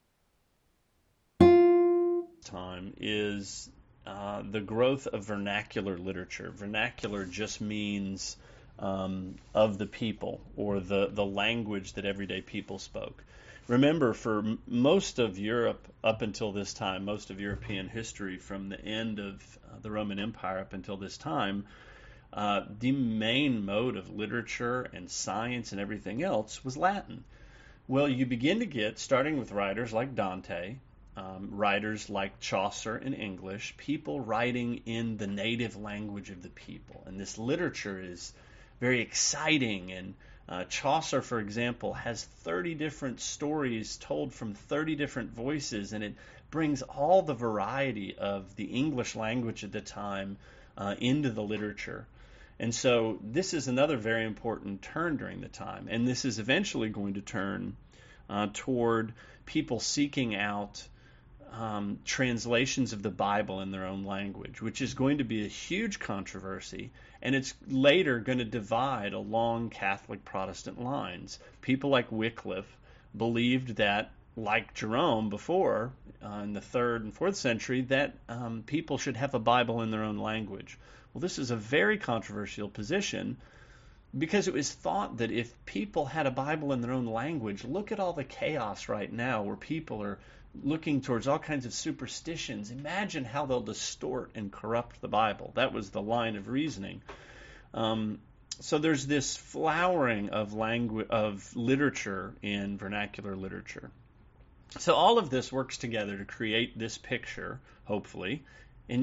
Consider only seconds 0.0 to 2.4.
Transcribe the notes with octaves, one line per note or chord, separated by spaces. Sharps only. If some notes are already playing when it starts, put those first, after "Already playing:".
F4